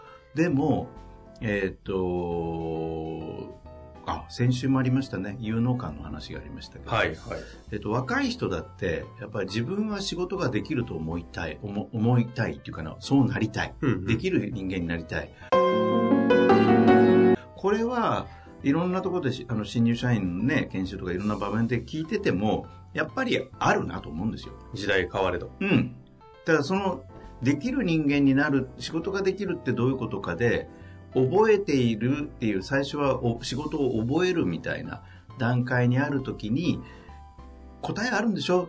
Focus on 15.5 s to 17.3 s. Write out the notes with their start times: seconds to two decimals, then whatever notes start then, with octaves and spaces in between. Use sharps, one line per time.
15.52 F#3 C5
15.72 A2
15.91 A#3
16.11 C#4
16.30 F#3 B4
16.49 A2 G4
16.68 A#3 F#4
16.88 C#4 F#4
17.07 F#3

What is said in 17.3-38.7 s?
これはいろんなところでしあの新入社員のね、研修とかいろんな場面で聞いてても、やっぱりあるなと思うんですよ。時代変われど。うん。ただその、できる人間になる、仕事ができるってどういうことかで、覚えているっていう、最初はお仕事を覚えるみたいな段階にあるときに、答えあるんでしょ？